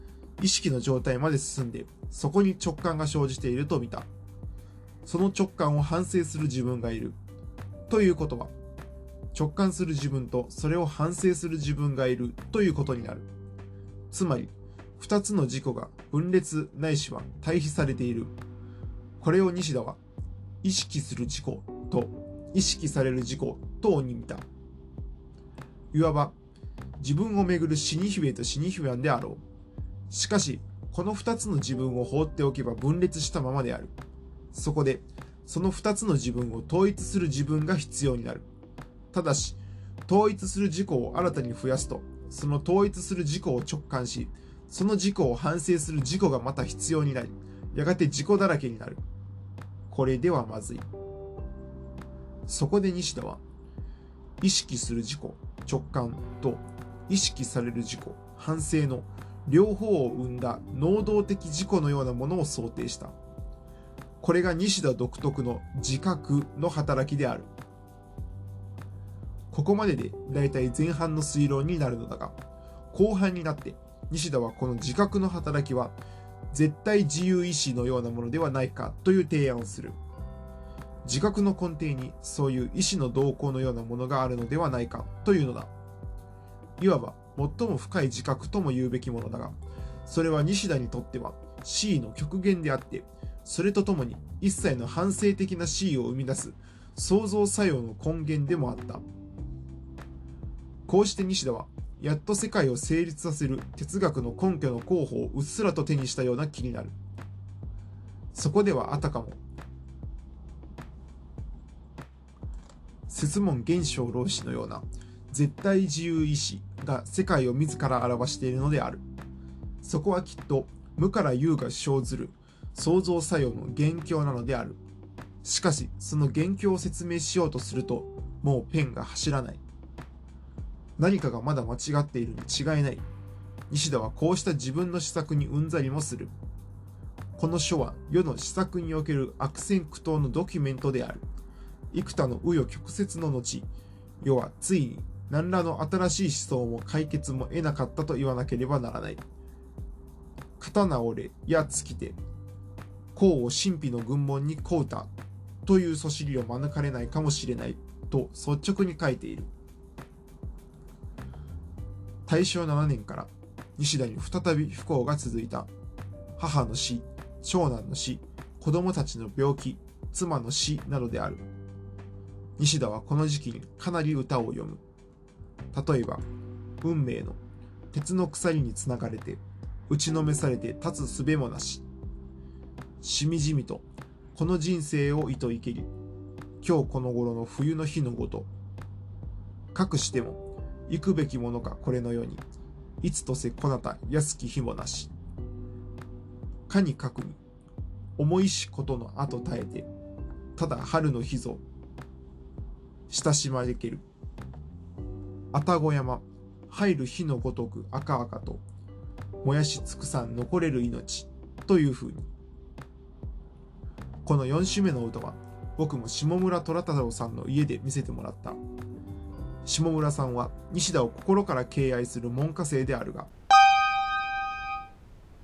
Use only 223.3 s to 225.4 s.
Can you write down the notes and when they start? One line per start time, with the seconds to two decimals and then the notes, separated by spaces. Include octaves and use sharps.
223.51 G5 D#6